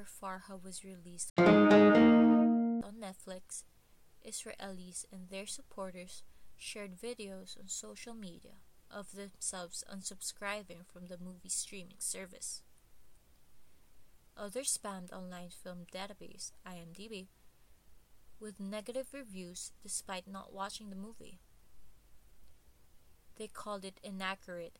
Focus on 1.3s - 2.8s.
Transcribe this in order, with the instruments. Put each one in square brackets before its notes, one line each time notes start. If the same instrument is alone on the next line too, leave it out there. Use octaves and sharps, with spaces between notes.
[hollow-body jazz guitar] F3
[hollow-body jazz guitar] G#3 [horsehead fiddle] D#4
[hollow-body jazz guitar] G#3
A#3